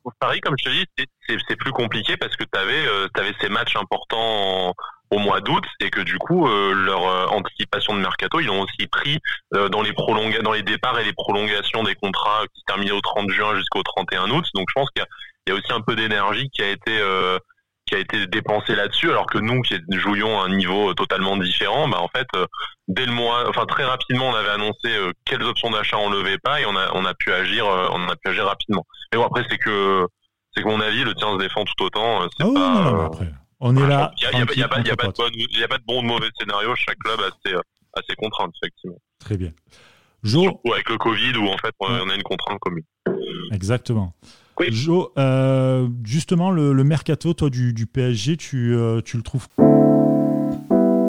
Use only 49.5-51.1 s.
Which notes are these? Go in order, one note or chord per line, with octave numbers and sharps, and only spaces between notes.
D3 A3 C4 E4
G3 B3 E4